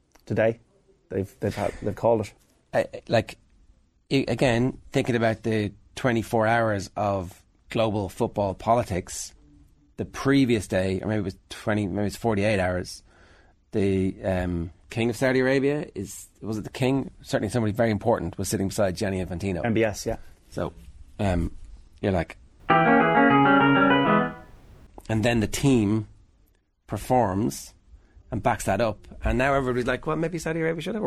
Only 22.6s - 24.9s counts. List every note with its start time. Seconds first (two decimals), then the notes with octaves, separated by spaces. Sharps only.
22.70 E3 G4
22.85 A#3 C#4
23.00 E3 G#4
23.15 A#3 C#4
23.30 C#3 G#4
23.45 G3 C#4
23.60 C#3 A#4
23.75 G3 C#4
23.90 C#3 B4
24.05 E3 G#3 B3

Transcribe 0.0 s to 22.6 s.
today. They've they've had, they've called it. I, like again thinking about the 24 hours of global football politics the previous day or maybe it was 20 maybe it's 48 hours the um, king of Saudi Arabia is was it the king certainly somebody very important was sitting beside Gianni Infantino MBS, yeah. so um, you're like